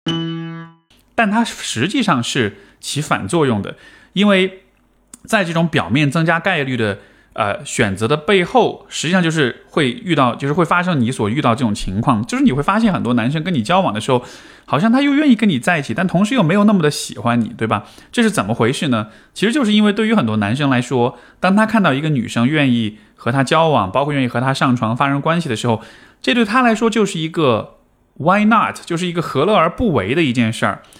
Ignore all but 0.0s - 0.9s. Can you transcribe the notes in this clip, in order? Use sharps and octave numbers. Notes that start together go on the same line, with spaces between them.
E3 F#7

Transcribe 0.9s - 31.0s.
但它实际上是起反作用的，因为在这种表面增加概率的。呃，选择的背后，实际上就是会遇到，就是会发生你所遇到这种情况，就是你会发现很多男生跟你交往的时候，好像他又愿意跟你在一起，但同时又没有那么的喜欢你，对吧？这是怎么回事呢？其实就是因为对于很多男生来说，当他看到一个女生愿意和他交往，包括愿意和他上床发生关系的时候，这对他来说就是一个 why not，就是一个何乐而不为的一件事儿。